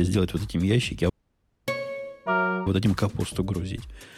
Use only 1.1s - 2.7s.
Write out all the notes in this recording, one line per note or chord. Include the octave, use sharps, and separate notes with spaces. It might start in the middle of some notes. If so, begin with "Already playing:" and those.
C#5
F#3 A#4 E5 D6 F6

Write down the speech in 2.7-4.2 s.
вот этим капусту грузить.